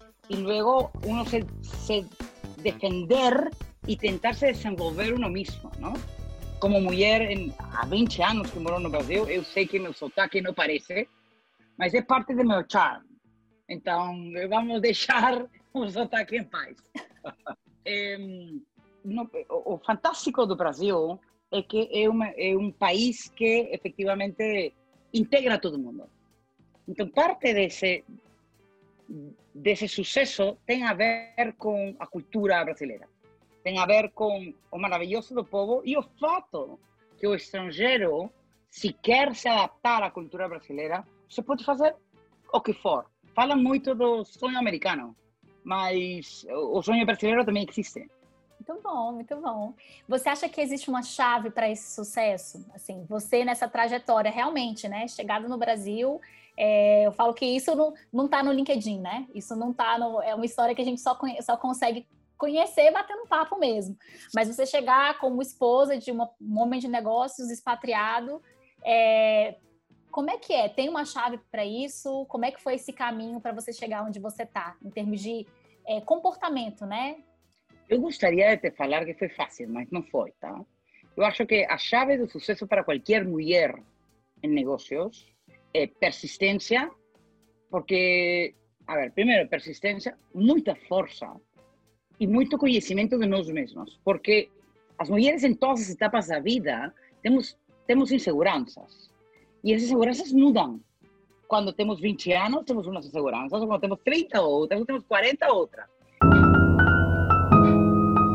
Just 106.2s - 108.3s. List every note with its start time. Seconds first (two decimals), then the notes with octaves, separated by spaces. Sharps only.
106.21 F#1 E2 C#3 E3 G3 E6
106.32 F6
106.43 E6
106.54 F6
106.79 F#6
106.87 F6
107.30 E6
107.51 G#2 E3 G#3 D#6
108.16 D#6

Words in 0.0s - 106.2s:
e luego uno se, se defender y tentarse desenvolver uno mismo, ¿no? Como mujer en, há 20 anos que moro no Brasil, eu sei que meu sotaque não parece, mas é parte do meu charme. Então, vamos deixar o sotaque em paz. é, no, o, o fantástico do Brasil é que é, uma, é um país que efetivamente integra todo mundo. Então, parte desse, desse sucesso tem a ver com a cultura brasileira. tem a ver com o maravilhoso do povo e o fato que o estrangeiro, se quer se adaptar à cultura brasileira, você pode fazer o que for. Fala muito do sonho americano, mas o sonho brasileiro também existe. Muito bom, muito bom. Você acha que existe uma chave para esse sucesso? Assim, você nessa trajetória realmente, né? Chegado no Brasil, é, eu falo que isso não, não tá no LinkedIn, né? Isso não tá no. É uma história que a gente só, só consegue conhecer batendo papo mesmo. Mas você chegar como esposa de uma, um homem de negócios expatriado, é, como é que é? Tem uma chave para isso? Como é que foi esse caminho para você chegar onde você está, em termos de é, comportamento, né? Eu gostaria de te falar que foi fácil, mas não foi, tá? Eu acho que a chave do sucesso para qualquer mulher em negócios é persistência, porque, a ver, primeiro, persistência, muita força e muito conhecimento de nós mesmos, porque as mulheres em todas as etapas da vida temos temos inseguranças e essas inseguranças mudam. Quando temos 20 anos, temos umas inseguranças, quando temos 30 outras, quando temos 40 outras.